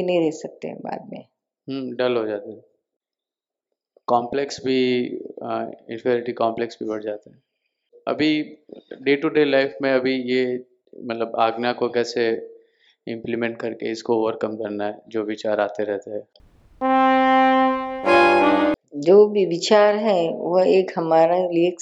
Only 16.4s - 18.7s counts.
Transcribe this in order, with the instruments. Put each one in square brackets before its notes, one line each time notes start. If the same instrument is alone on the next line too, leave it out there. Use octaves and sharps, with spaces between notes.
[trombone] C4
[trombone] G2 [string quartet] F4 C#5 G#5
[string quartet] D4 D#4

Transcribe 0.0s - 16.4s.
नहीं रह सकते हैं बाद में। हम्म डल हो जाते हैं। कॉम्प्लेक्स भी इन्फेरिटी कॉम्प्लेक्स भी बढ़ जाता है। अभी डे टू डे लाइफ में अभी ये मतलब आज्ञा को कैसे इम्प्लीमेंट करके इसको ओवरकम करना है जो विचार आते रहते हैं?